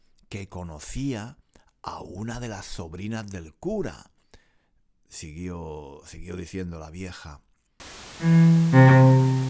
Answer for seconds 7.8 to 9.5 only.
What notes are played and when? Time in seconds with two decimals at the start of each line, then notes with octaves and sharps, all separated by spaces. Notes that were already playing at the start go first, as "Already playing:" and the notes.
8.20 E3
8.73 C3